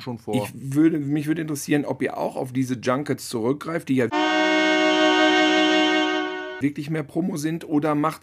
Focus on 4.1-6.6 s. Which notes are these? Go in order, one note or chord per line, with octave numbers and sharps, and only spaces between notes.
D#4 F#4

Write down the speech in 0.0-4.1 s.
schon vor. Ich würde, mich würde interessieren, ob ihr auch auf diese Junkets zurückgreift, die ja